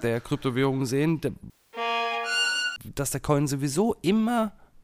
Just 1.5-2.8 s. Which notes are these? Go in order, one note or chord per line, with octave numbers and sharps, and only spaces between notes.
A#3 G#5
F6 F#6